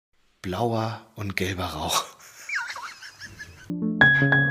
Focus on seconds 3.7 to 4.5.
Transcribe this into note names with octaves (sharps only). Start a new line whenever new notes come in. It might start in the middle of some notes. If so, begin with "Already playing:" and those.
Already playing: F3 D4
A3
C#3 G#6
C#3
G#6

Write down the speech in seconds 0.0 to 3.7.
blauer und gelber Rauch.